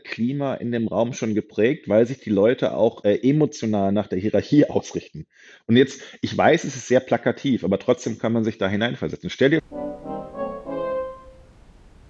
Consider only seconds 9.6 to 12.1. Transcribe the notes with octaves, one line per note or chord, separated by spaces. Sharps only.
D3 F#3 B3 D4
D#3 G3 C4
B2 F#3 A3 C4 C#5
E3 G#3 C#4 C5